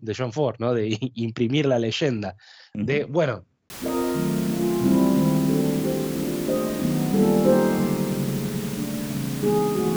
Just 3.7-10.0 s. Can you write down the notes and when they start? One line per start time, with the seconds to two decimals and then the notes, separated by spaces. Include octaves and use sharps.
3.82 C4 F4 A#4 D#5
4.14 D#3 F#3 A3
4.48 A3 C#4 F4
4.81 C3 E3 G3 C4 E4
5.14 D#3 G#3 C4
5.47 E3 A3 D4 F#4 A4
5.80 G3 C4 E4 G4 C5
6.13 E3 G3 A#3 D4 F4
6.45 A3 D4 G4 C5 D#5
6.79 D#3 F#3 B3 D#4
7.12 G3 A#3 C#4 F4 A4
7.45 A#3 D#4 G4 C5
7.78 D3 F#3 A#3
8.11 C#3 F#3 A3
8.43 A#2 F3 A3
8.77 F3 A3 D4
9.09 C#3 E3 G3 C4
9.42 E3 G#3 B3 D#4 G#4
9.75 E3 A3 C#4 F#4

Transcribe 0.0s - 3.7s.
de John Ford, ¿no? De imprimir la leyenda. De, bueno,